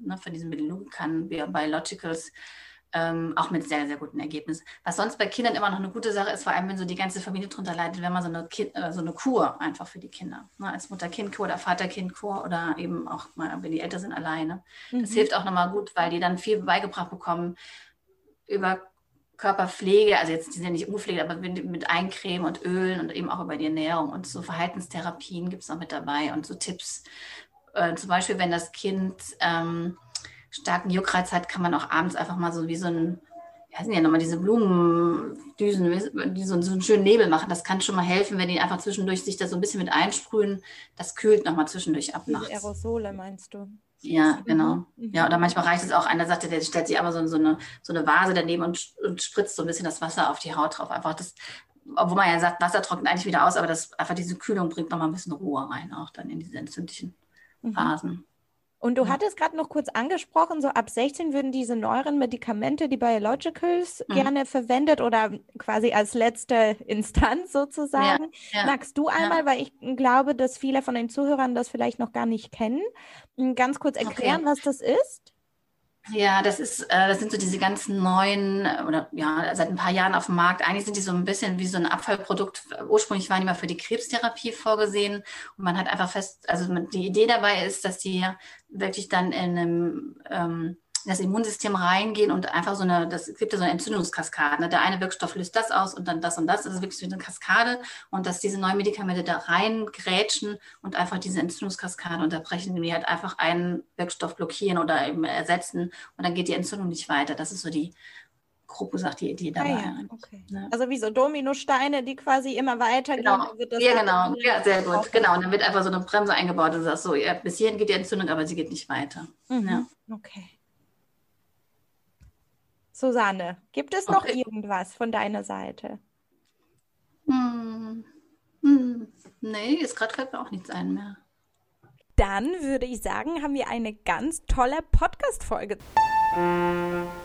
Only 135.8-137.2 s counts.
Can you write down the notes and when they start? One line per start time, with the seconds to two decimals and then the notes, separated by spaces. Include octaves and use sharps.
135.97 A5
136.35 F3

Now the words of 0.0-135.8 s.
ne, von diesen Belucan Biologicals, ähm, auch mit sehr, sehr guten Ergebnissen. Was sonst bei Kindern immer noch eine gute Sache ist, vor allem wenn so die ganze Familie drunter leidet, wenn man so eine, kind, äh, so eine Kur einfach für die Kinder, ne, als Mutter-Kind-Kur oder Vater-Kind-Kur oder eben auch mal, wenn die älter sind, alleine. Das mhm. hilft auch nochmal gut, weil die dann viel beigebracht bekommen über Körperpflege, also jetzt die sind ja nicht ungepflegt, aber mit, mit Eincremen und Ölen und eben auch über die Ernährung und so Verhaltenstherapien gibt es noch mit dabei und so Tipps. Äh, zum Beispiel, wenn das Kind ähm, starken Juckreiz hat, kann man auch abends einfach mal so wie so ein, ja, sind ja nochmal diese Blumendüsen, die so, so einen schönen Nebel machen. Das kann schon mal helfen, wenn die einfach zwischendurch sich da so ein bisschen mit einsprühen. Das kühlt nochmal zwischendurch ab nachts. Aerosole meinst du? Ja, genau. Mhm. Ja, oder manchmal reicht es auch, einer sagte, der stellt sich aber so, so, eine, so eine Vase daneben und, und spritzt so ein bisschen das Wasser auf die Haut drauf. Einfach das, obwohl man ja sagt, Wasser trocknet eigentlich wieder aus, aber das einfach diese Kühlung bringt nochmal ein bisschen Ruhe rein, auch dann in diese entzündlichen mhm. Phasen. Und du ja. hattest gerade noch kurz angesprochen, so ab 16 würden diese neueren Medikamente, die Biologicals, mhm. gerne verwendet oder quasi als letzte Instanz sozusagen. Ja, ja, Magst du einmal, weil ich glaube, dass viele von den Zuhörern das vielleicht noch gar nicht kennen, ganz kurz erklären, okay. was das ist? Ja, das ist, äh, das sind so diese ganzen neuen äh, oder ja seit ein paar Jahren auf dem Markt. Eigentlich sind die so ein bisschen wie so ein Abfallprodukt. Ursprünglich waren die mal für die Krebstherapie vorgesehen und man hat einfach fest, also die Idee dabei ist, dass die wirklich dann in einem ähm, in das Immunsystem reingehen und einfach so eine, das gibt ja so eine Entzündungskaskade. Ne? Der eine Wirkstoff löst das aus und dann das und das. Das ist wirklich so eine Kaskade und dass diese neuen Medikamente da reingrätschen und einfach diese Entzündungskaskade unterbrechen, die halt einfach einen Wirkstoff blockieren oder eben ersetzen und dann geht die Entzündung nicht weiter. Das ist so die Gruppe sagt die Idee dabei. Ah, ja. okay. ne? Also wie so Dominosteine, die quasi immer weitergehen. Genau. ja, genau. Ja, sehr gut. Genau. Und dann wird einfach so eine Bremse eingebaut und sagst so, ja, bis hierhin geht die Entzündung, aber sie geht nicht weiter. Mhm. Ja. Okay. Susanne, gibt es noch okay. irgendwas von deiner Seite? Hm. Hm. Nee, jetzt gerade fällt mir auch nichts ein mehr. Dann würde ich sagen, haben wir eine ganz tolle Podcast-Folge